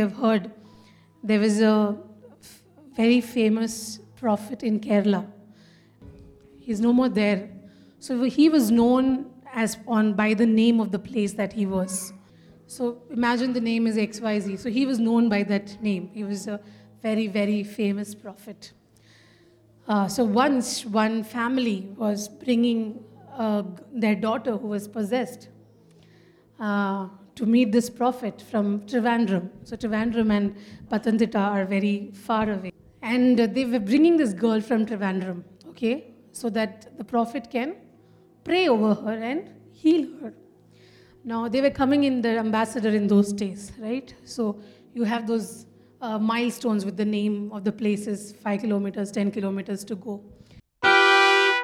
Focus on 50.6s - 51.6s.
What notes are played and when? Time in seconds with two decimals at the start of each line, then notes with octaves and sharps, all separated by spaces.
50.84 F4 G4 B4 G5 F6 F#6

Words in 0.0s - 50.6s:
have heard, there was a very famous prophet in Kerala. He's no more there. So he was known as on by the name of the place that he was. So imagine the name is XYZ. So he was known by that name. He was a very, very famous prophet. Uh, so once one family was bringing uh, their daughter who was possessed uh, to meet this prophet from Trivandrum. So Trivandrum and Pathanamthitta are very far away. And they were bringing this girl from Trivandrum, okay, so that the prophet can pray over her and heal her. Now, they were coming in the ambassador in those days, right? So you have those uh, milestones with the name of the places, five kilometers, 10 kilometers to go.